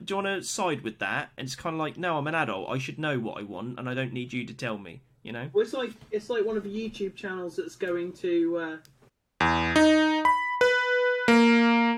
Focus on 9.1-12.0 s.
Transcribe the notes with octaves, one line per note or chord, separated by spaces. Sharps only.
E2
D#4
B5
B4
A#3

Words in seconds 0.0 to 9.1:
Do you want to side with that?" And it's kind of like, "No, I'm an adult. I should know what I want, and I don't need you to tell me." You know? Well, it's like it's like one of the YouTube channels that's going to uh,